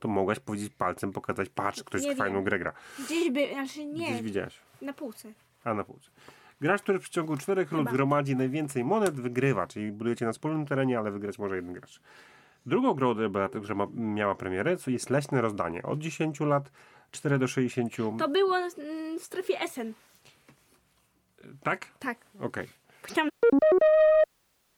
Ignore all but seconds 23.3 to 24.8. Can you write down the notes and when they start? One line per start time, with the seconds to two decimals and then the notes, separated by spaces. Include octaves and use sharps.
23.43 A#4
23.52 C#4
23.62 D#5
23.72 F#4
23.81 D#5